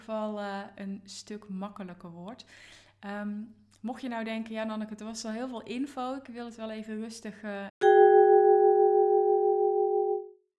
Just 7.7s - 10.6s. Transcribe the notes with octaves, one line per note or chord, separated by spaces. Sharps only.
F#4 G#4 G5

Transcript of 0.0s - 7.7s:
geval uh, een stuk makkelijker wordt. Um, mocht je nou denken, ja Nanneke, het was al heel veel info. Ik wil het wel even rustig uh,